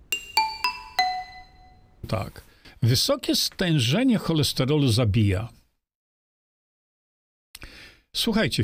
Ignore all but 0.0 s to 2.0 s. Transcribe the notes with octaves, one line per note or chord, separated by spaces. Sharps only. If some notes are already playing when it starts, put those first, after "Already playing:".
F7
A5
B5
F#5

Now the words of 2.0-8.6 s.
tak: Wysokie stężenie cholesterolu zabija. Słuchajcie,